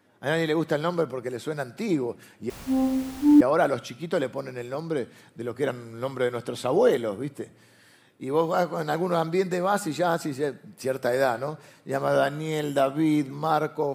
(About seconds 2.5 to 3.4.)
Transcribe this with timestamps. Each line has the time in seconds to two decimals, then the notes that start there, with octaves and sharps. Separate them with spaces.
2.67 C4
3.21 D4